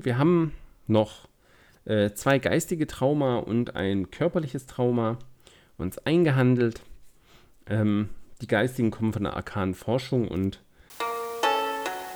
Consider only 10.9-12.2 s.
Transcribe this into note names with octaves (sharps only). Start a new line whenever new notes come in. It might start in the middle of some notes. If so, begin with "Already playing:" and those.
A#3
C#4 A4
F#3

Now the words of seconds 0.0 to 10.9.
Wir haben noch äh, zwei geistige Trauma und ein körperliches Trauma uns eingehandelt. Ähm, die geistigen kommen von der arkanen Forschung und